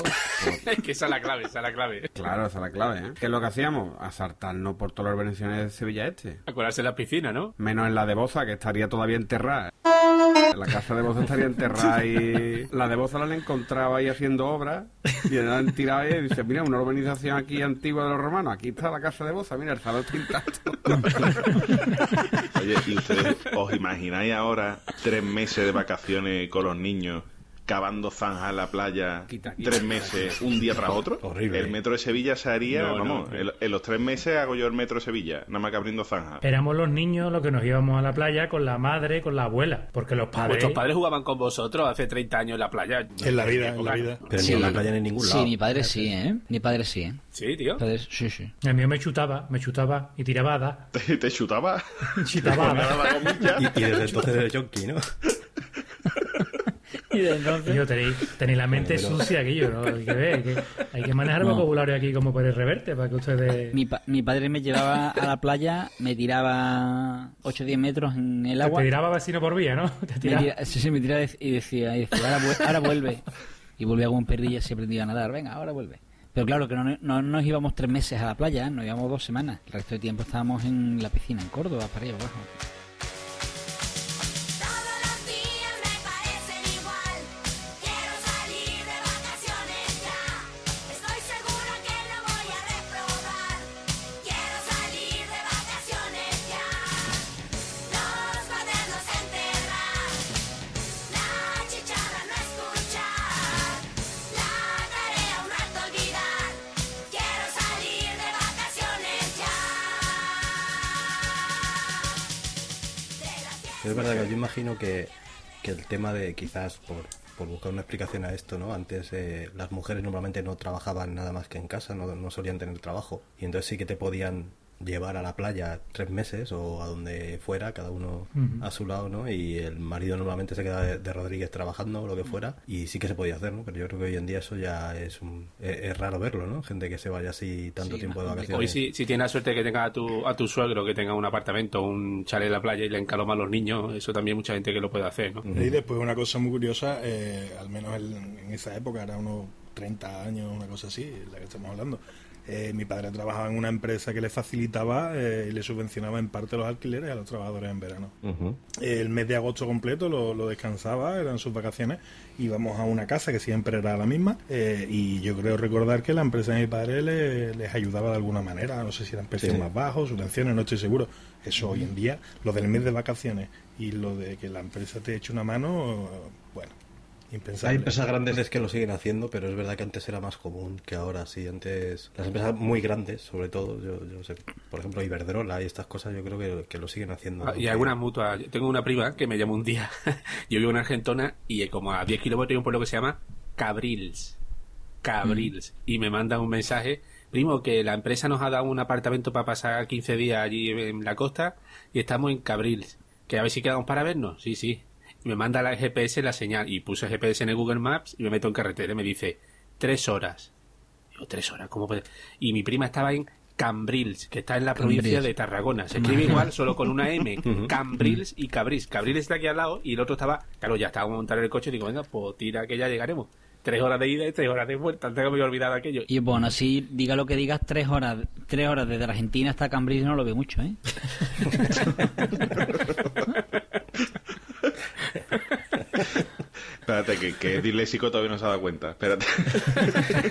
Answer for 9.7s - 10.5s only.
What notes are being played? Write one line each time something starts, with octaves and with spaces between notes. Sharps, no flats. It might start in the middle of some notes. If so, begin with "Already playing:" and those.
E4
E4
D#4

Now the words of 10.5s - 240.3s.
En la casa de Boza estaría enterrada y la de Boza la han encontrado ahí haciendo obras y tirado ahí y dice, mira, una urbanización aquí antigua de los romanos, aquí está la casa de Boza, mira, el salón intacto. Oye, ¿y ustedes os imagináis ahora tres meses de vacaciones con los niños cavando zanjas en la playa Quita, quita, tres quita, meses un día tras otro? Horrible, El metro de Sevilla se haría, No, no, vamos, no. en, en los tres meses hago yo el metro de Sevilla, nada más que abriendo zanjas. Éramos los niños los que nos íbamos a la playa con la madre, con la abuela. Porque los padres. Vuestros padres jugaban con vosotros hace 30 años en la playa. En la vida, en la vida. Pero Sí. ni en la playa ni en ningún Sí, lado. mi padre sí, ¿eh? Mi padre sí, ¿eh? Sí, tío. Padre- sí, sí. El mío me chutaba, me chutaba y tiraba hadas. ¿Te, te chutaba? Chutaba. Y, y desde entonces eres yonki, ¿no? Y de entonces... yo tenéis, tenéis la mente Bueno, pero- sucia aquí, yo, ¿no? Hay que ver, hay que, hay que manejar No. vocabulario aquí como puede reverte para que ustedes. Mi, pa- mi padre me llevaba a la playa, me tiraba 8 o 10 metros en el Te agua. tiraba vecino por vía, ¿no? Te Me tiraba. tira- sí, sí, me tiraba y decía, y decía ahora, vu- ahora vuelve. Y volvía como un perrillo y se aprendía a nadar. Venga, ahora vuelve. Pero claro que no, no nos íbamos tres meses a la playa, nos íbamos dos semanas. El resto de tiempo estábamos en la piscina, en Córdoba, para arriba abajo. Es verdad que yo imagino que, que el tema de quizás por, por buscar una explicación a esto, ¿no? Antes eh, las mujeres normalmente no trabajaban nada más que en casa, no, no solían tener trabajo. Y entonces sí que te podían llevar a la playa tres meses o a donde fuera, cada uno Ujú. a su lado, ¿no? Y el marido normalmente se queda de, de Rodríguez trabajando o lo que fuera. Y sí que se podía hacer, ¿no? Pero yo creo que hoy en día eso ya es, un- es, es raro verlo, ¿no? Gente que se vaya así tanto Sí, tiempo de vacaciones. Hoy si, si tienes la suerte de que tengas a tu, a tu suegro que tenga un apartamento, un chalet en la playa y le encaloma a los niños, eso también mucha gente que lo puede hacer, ¿no? Y después una cosa muy curiosa, eh, al menos en, en esa época, era unos 30 años, una cosa así, la que estamos hablando. Eh, mi padre trabajaba en una empresa que le facilitaba eh, y le subvencionaba en parte los alquileres a los trabajadores en verano. El mes de agosto completo lo, lo descansaba, eran sus vacaciones, íbamos a una casa que siempre era la misma eh, y yo creo recordar que la empresa de mi padre le- les ayudaba de alguna manera, no sé si eran precios Sí. más bajos, subvenciones, no estoy seguro. Eso hoy en día, lo del mes de vacaciones y lo de que la empresa te eche una mano, bueno, impensable. Hay empresas grandes que lo siguen haciendo, pero es verdad que antes era más común que ahora. Sí, antes las empresas muy grandes, sobre todo, yo, yo sé, por ejemplo, Iberdrola y estas cosas, yo creo que, que lo siguen haciendo. Ah, Y algunas mutuas. Yo tengo una prima que me llamó un día. Yo vivo en Argentona y como a 10 kilómetros hay un pueblo que se llama Cabrils. Cabrils. Y me manda un mensaje. Primo, que la empresa nos ha dado un apartamento para pasar 15 días allí en la costa y estamos en Cabrils. Que a ver si quedamos para vernos. Sí, sí. Me manda la GPS la señal y puse GPS en el Google Maps y me meto en carretera y me dice tres horas. Digo, tres horas, ¿cómo puede? Y mi prima estaba en Cambrils, que está en la Cambrils. provincia de Tarragona. Se escribe igual, solo con una M. Cambrils y Cabrils. Cabrils está aquí al lado y el otro estaba, claro, ya estábamos montando en el coche y digo, venga, pues tira que ya llegaremos. Tres horas de ida y tres horas de vuelta. Tengo que me olvidado aquello. Y bueno, así diga lo que digas, tres horas, tres horas desde Argentina hasta Cambridge no lo veo mucho, ¿eh? Espérate, que, que disléxico todavía no se ha dado cuenta. Espérate.